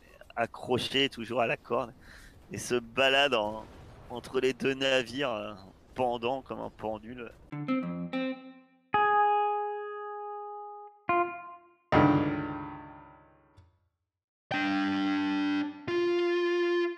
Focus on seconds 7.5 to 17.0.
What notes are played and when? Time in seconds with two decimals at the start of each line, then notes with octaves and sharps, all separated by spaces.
7.52 D3
7.68 C4
7.83 F2
8.13 C4
8.94 G#4
11.09 F4
11.92 C#2 G2 D3 D#3
14.52 D4 G5
15.88 F4